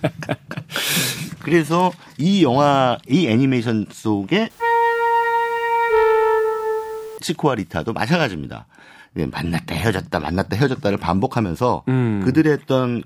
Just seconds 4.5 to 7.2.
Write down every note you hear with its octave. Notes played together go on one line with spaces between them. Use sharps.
A#4 A#5
A4